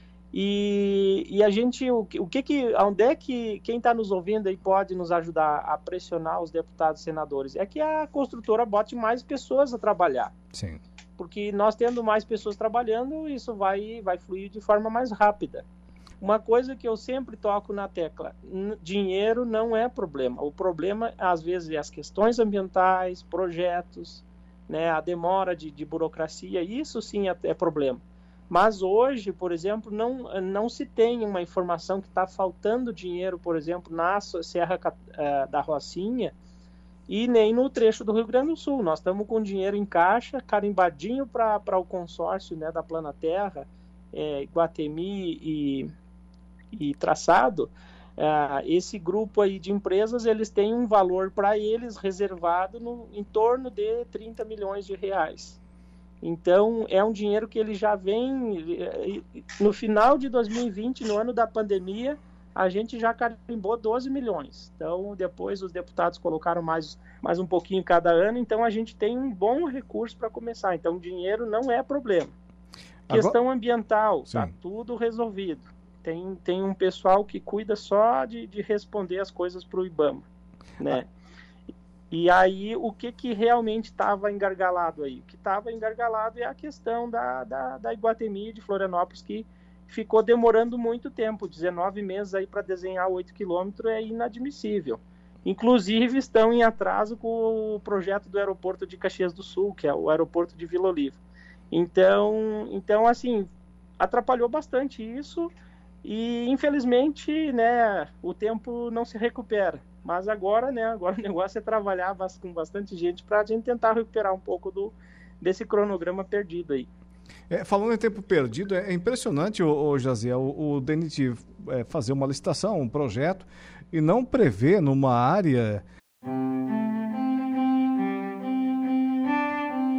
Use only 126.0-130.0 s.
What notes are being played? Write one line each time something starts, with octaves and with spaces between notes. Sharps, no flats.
C3
A3
C4
C4
G3
C4
C4
D4
C4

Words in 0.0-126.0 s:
e, e a gente, o, o que que, onde é que quem está nos ouvindo aí pode nos ajudar a pressionar os deputados e senadores? É que a construtora bote mais pessoas a trabalhar. Sim. Porque nós tendo mais pessoas trabalhando, isso vai, vai fluir de forma mais rápida. Uma coisa que eu sempre toco na tecla: dinheiro não é problema. O problema, às vezes, é as questões ambientais, projetos, né, a demora de, de burocracia. Isso sim é, é, problema. Mas hoje, por exemplo, não, não se tem uma informação que está faltando dinheiro, por exemplo, na Serra uh, da Rocinha e nem no trecho do Rio Grande do Sul. Nós estamos com dinheiro em caixa, carimbadinho para o consórcio né, da Plana Terra, é, Guatemi e e traçado, uh, esse grupo aí de empresas eles têm um valor para eles reservado no, em torno de 30 milhões de reais. Então é um dinheiro que ele já vem no final de 2020, no ano da pandemia, a gente já carimbou 12 milhões. Então depois os deputados colocaram mais, mais um pouquinho cada ano, então a gente tem um bom recurso para começar. Então dinheiro não é problema. Questão ambiental, está tudo resolvido tem, tem um pessoal que cuida só de, de responder as coisas para o IBAMA, né? E aí, o que, que realmente estava engargalado aí? O que estava engargalado é a questão da, da, da Iguatemi de Florianópolis, que ficou demorando muito tempo, 19 meses aí para desenhar 8 quilômetros é inadmissível. Inclusive estão em atraso com o projeto do aeroporto de Caxias do Sul, que é o aeroporto de Vila Oliva. Então, então assim, atrapalhou bastante isso e infelizmente, né, o tempo não se recupera. Mas agora, né, agora o negócio é trabalhar com bastante gente para a gente tentar recuperar um pouco do desse cronograma perdido aí. É, falando em tempo perdido, é impressionante, o, Jaziel, o, o DENIT é, fazer uma licitação, um projeto, e não prever numa área